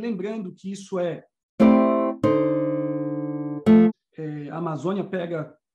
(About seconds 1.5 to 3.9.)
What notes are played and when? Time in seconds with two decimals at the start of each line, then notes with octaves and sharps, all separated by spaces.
1.60 A3 C4 E4 G4 D5
2.23 D3 D#4 C5
3.66 F3 A3